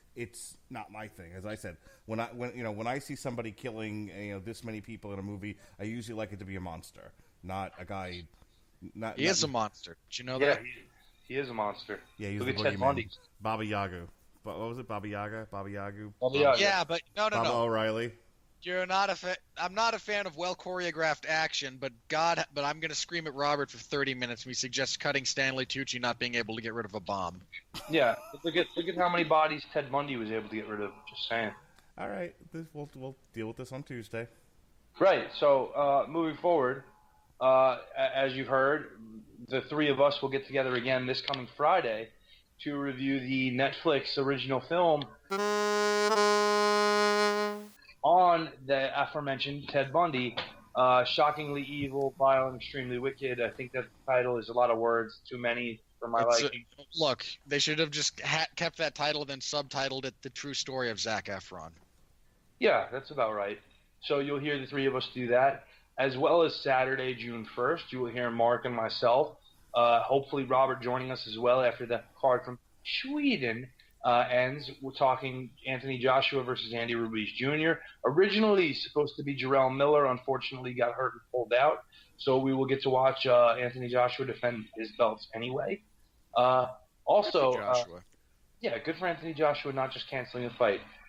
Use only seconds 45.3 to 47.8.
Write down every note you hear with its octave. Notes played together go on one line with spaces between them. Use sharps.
G3
G#3
A3
G#3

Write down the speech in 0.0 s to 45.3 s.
It's not my thing, as I said. When I when you know when I see somebody killing you know this many people in a movie, I usually like it to be a monster, not a guy. Not He not, is a monster. Did you know Yeah, that? He, he is a monster. yeah. He's Look the at Ted boogeyman. Bundy. Baba Yaga. But what was it? Baba Yaga. Baba Yagu. Baba Yaga. Yeah, but no, no, Baba no. O'Reilly. You're not a fa- I'm not a fan of well choreographed action, but God, but I'm going to scream at Robert for 30 minutes. We suggest cutting Stanley Tucci not being able to get rid of a bomb. Yeah. Look at look at how many bodies Ted Bundy was able to get rid of. Just saying. All right, this, we'll we'll deal with this on Tuesday. Right. So uh, moving forward, uh, as you've heard, the three of us will get together again this coming Friday to review the Netflix original film